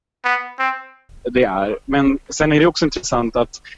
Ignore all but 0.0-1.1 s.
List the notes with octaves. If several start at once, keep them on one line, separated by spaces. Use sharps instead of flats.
B3
C4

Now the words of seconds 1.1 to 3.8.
det är. Men sen är det också intressant att